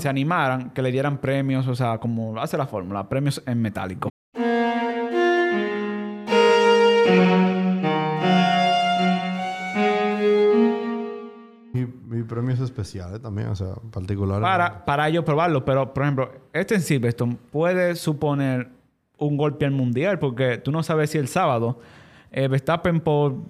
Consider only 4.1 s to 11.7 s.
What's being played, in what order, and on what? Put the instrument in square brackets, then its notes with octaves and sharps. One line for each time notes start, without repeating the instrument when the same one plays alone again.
[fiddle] A#3 [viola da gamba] B3
[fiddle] F4
[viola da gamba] G#3
[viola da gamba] G#3 [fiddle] A#4
[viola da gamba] F#3
D#3
[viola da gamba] F#3 [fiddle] F5
[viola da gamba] F#3
[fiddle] F#5
[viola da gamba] G#3
[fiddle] G#4
[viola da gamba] A#3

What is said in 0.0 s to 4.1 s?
Se animaran, que le dieran premios, o sea, como hace la fórmula, premios en metálico.